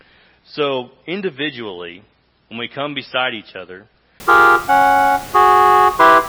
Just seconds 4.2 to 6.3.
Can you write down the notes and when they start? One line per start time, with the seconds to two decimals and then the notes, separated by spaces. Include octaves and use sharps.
4.28 F4 G4 G#4 A#4
4.69 C#4 F#5
5.34 F#4 G#4
5.99 E4 G4 B4 C6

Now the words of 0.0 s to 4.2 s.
So, individually, when we come beside each other,